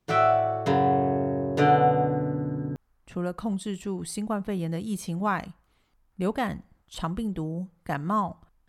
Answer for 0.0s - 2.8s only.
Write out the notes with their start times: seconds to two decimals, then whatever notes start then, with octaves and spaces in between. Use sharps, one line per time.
0.08 A2 F#4 D5 E5 G5
0.66 F#2 C#3 F#3
1.57 B2 D3 D5 D#5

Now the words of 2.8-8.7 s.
除了控制住新冠肺炎的疫情外，流感。肠病毒、感冒